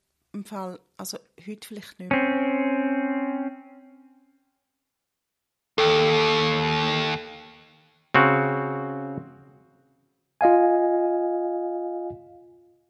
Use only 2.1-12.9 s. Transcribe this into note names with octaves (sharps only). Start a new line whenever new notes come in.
C4 C#4
D#2 A4 G5
C#3 C4 F#4
F4 D#5 F5 G#5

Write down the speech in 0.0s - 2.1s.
im Fall, also heute vielleicht nicht